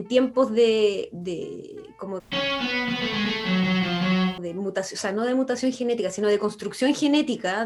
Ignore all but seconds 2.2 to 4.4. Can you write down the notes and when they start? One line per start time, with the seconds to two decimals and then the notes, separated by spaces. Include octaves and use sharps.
2.33 C#4
2.61 B3
2.89 B3
3.02 A3
3.14 G#3
3.26 A3
3.46 F#3
3.64 F#3
3.83 F3
4.01 F#3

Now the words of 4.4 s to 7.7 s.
de mutación, o sea, no de mutación genética, sino de construcción genética